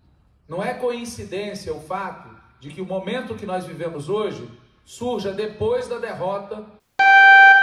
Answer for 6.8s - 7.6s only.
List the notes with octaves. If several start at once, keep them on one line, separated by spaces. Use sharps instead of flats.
G5